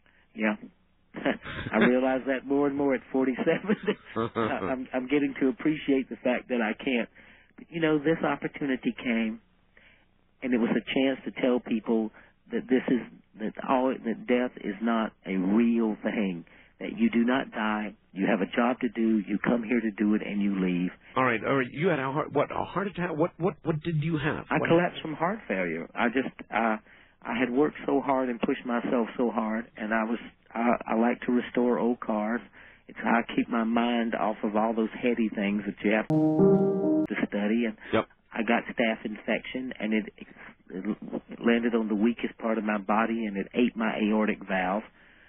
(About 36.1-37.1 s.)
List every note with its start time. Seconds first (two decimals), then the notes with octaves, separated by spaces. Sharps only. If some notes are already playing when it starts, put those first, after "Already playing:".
Already playing: D#3
36.39 G3
36.83 D#4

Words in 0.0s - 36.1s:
Yeah. I realize that more and more at 47. I'm, I'm getting to appreciate the fact that I can't. But, you know, this opportunity came, and it was a chance to tell people that this is that all that death is not a real thing. That you do not die. You have a job to do. You come here to do it, and you leave. All right, all right. You had a heart what a heart attack? What what what did you have? I What- collapsed from heart failure. I just uh I had worked so hard and pushed myself so hard and I was I, I like to restore old cars. It's how I keep my mind off of all those heady things that you have